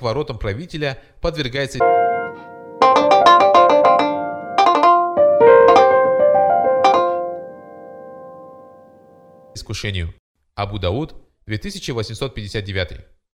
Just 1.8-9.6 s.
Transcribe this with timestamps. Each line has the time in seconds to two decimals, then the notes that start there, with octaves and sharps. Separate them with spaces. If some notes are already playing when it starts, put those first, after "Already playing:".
Already playing: F4 A#4 C5 F5
2.81 C4 C5
2.92 D4 C5
3.01 D5
3.11 G4
3.21 F5
3.26 F4
3.40 G4 D5
3.54 F4 C5
3.69 D4 D5
3.84 C4 F5
3.99 D4
4.58 G4
4.66 F4
4.75 D4
4.83 F4
5.17 D5
5.40 A#4
5.47 C5
5.68 F4
5.76 G4 C5
5.91 C5
6.05 C5
6.19 D5
6.34 G5
6.50 F5
6.64 C5
6.84 G4
6.93 F4 C5